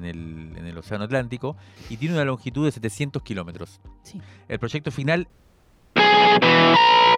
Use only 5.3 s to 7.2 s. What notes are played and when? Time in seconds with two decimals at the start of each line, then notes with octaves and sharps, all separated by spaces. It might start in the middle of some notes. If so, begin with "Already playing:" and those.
5.97 B1 G#4
6.42 B2 E3
6.74 B4 A#5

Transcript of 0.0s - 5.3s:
el, Océano Atlántico y tiene una longitud de 700 kilómetros. El proyecto final